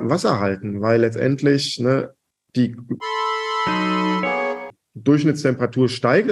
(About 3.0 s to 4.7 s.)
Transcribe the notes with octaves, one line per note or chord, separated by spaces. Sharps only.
A4 B5 C6
F#3 D#4
A#3 B3 G#4 C#5